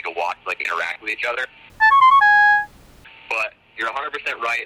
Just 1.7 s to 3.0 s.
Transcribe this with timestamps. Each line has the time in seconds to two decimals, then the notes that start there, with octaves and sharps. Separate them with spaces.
1.81 A5
1.91 C#6
2.01 C6
2.11 C#6
2.21 G#5